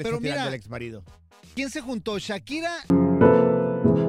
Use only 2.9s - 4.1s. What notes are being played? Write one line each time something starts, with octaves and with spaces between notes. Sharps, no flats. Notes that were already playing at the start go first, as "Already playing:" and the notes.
Already playing: F#2 C#3 F3
C3 F3 A#3 A4 B4
C3 E3 G#3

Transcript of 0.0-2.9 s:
pero está tirando al ex marido. ¿Quién se juntó? Shakira,